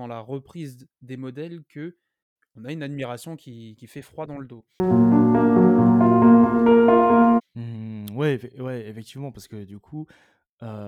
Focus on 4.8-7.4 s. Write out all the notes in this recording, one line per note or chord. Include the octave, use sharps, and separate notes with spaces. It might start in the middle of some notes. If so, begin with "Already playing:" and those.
Already playing: F#3
A#2
D4
A#3
F#3
A#2
F4
A#3
A#3
A#4
F4
A#3